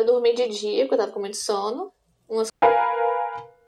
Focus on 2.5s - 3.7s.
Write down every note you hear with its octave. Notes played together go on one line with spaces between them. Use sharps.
A#4 B4 F5 G#5